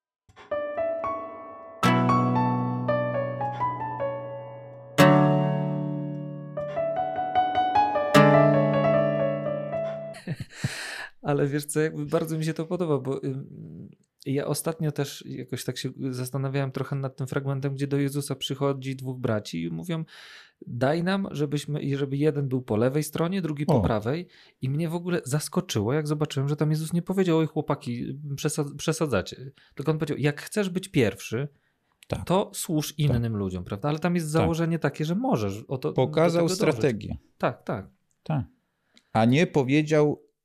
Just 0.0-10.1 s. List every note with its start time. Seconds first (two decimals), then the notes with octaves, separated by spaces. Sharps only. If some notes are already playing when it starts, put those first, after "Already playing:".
0.51 D5
0.77 E5
1.04 C#6
1.83 B2 F#3 B3 E4 E6
2.09 C#6
2.35 A5
2.88 D5
3.14 C#5
3.41 G#5
3.60 B5
3.80 A5
4.00 C#5
4.98 D3 F#3 A3 C#5
6.57 D5
6.76 E5
6.96 F#5
7.16 F#5
7.35 F#5
7.55 F#5
7.75 G#5
7.95 D5
8.14 D3 G#3 D4 D5
8.34 E5
8.54 C#5
8.73 C#5
8.84 E5
8.94 D5
9.19 C#5
9.46 D5
9.72 E5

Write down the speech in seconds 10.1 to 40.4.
ale wiesz co, bardzo mi się to podoba, bo ja ostatnio też jakoś tak się zastanawiałem trochę nad tym fragmentem, gdzie do Jezusa przychodzi dwóch braci i mówią, daj nam, żebyśmy, żeby jeden był po lewej stronie, drugi po o. prawej. I mnie w ogóle zaskoczyło, jak zobaczyłem, że tam Jezus nie powiedział, oj chłopaki, przesadzacie. Tylko on powiedział, jak chcesz być pierwszy, tak. to służ innym tak. ludziom, prawda? Ale tam jest tak. założenie tak. takie, że możesz. Pokazał strategię. Tak, tak. Tak. A nie powiedział,